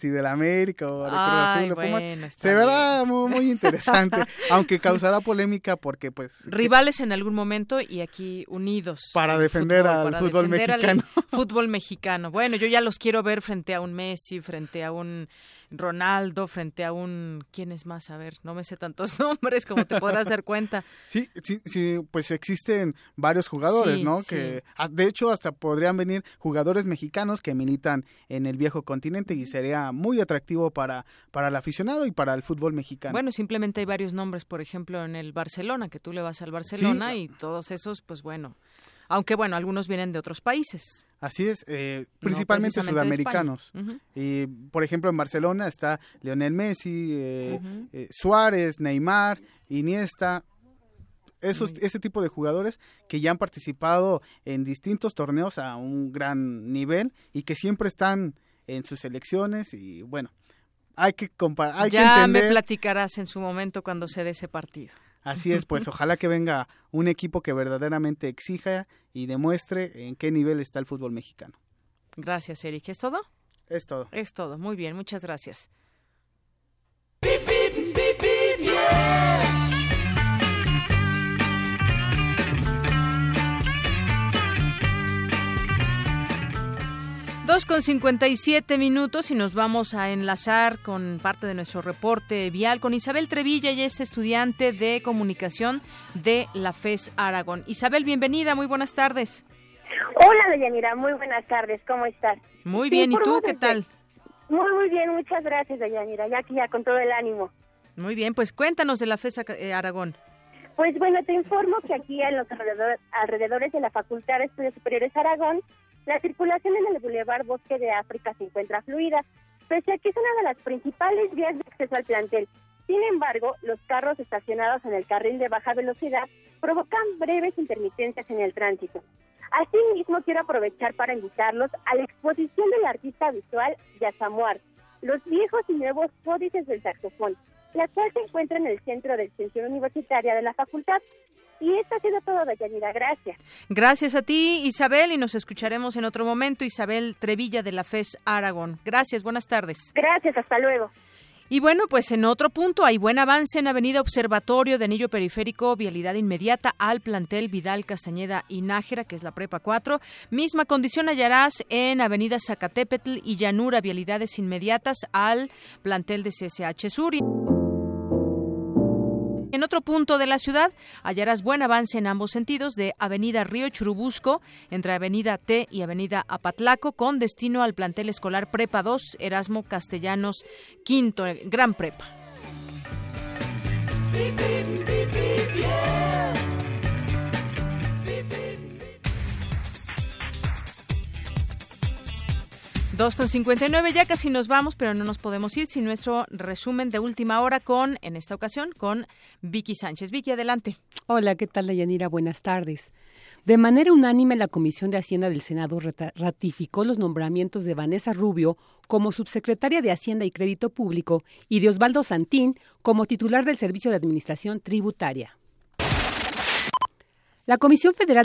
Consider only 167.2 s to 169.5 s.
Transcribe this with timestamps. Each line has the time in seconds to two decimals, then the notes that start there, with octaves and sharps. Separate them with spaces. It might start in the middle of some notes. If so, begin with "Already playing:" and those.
Already playing: A#2 A3 C4 G4
167.47 F2 E3 A3
168.11 F1 F2 E3 A#3 E4
168.76 C2 A#2 A3 D4